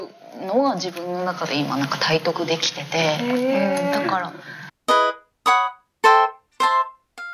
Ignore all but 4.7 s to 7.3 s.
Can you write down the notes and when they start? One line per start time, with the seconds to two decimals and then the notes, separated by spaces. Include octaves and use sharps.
4.88 E4 G#4 B4 D#5
5.46 C#5 F#5 B5 D#6
6.04 A4 C5 E5 G5
6.60 C5 E5 A5 C6
7.18 F5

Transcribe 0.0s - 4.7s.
のが自分の中で今なんか体得できてて、だから